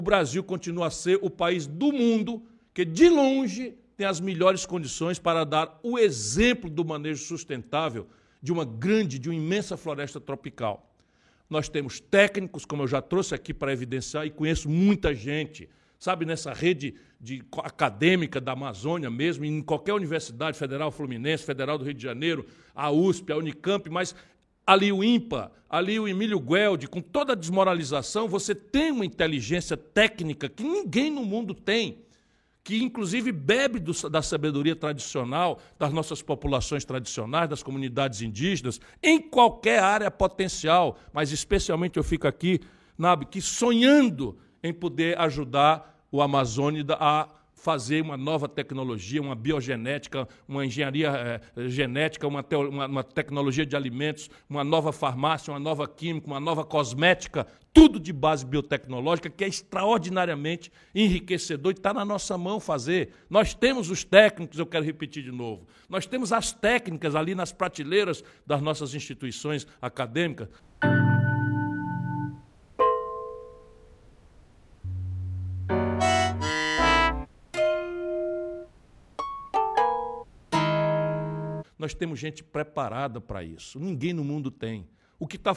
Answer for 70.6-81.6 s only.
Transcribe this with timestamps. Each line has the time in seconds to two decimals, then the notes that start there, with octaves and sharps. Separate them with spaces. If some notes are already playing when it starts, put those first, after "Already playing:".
70.82 A2 C3 F3 D4 A5 F#6
72.79 A4 B4 E5 C6
74.84 F#2
75.69 D#2 F#3 D5
76.01 E4 F#4 E5
76.41 D#3 B5
76.78 A#1 D3 C4 E4
77.54 F4 D#5
79.19 C#6
79.54 G4 A4
79.77 A#3 B4 G#5
80.52 D#3 G#3 D#4 E4 A#4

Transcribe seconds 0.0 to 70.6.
Brasil continua a ser o país do mundo que, de longe, tem as melhores condições para dar o exemplo do manejo sustentável de uma grande, de uma imensa floresta tropical. Nós temos técnicos, como eu já trouxe aqui para evidenciar, e conheço muita gente, sabe, nessa rede de, acadêmica da Amazônia mesmo, em qualquer universidade, Federal Fluminense, Federal do Rio de Janeiro, a USP, a Unicamp, mas ali o IMPA, ali o Emílio Gueldi, com toda a desmoralização, você tem uma inteligência técnica que ninguém no mundo tem, que inclusive bebe do, da sabedoria tradicional das nossas populações tradicionais, das comunidades indígenas, em qualquer área potencial, mas especialmente eu fico aqui, Nabe, que sonhando em poder ajudar o Amazônida a fazer uma nova tecnologia, uma biogenética, uma engenharia eh, genética, uma, uma, uma, tecnologia de alimentos, uma nova farmácia, uma nova química, uma nova cosmética, tudo de base biotecnológica, que é extraordinariamente enriquecedor e está na nossa mão fazer. Nós temos os técnicos, eu quero repetir de novo, nós temos as técnicas ali nas prateleiras das nossas instituições acadêmicas,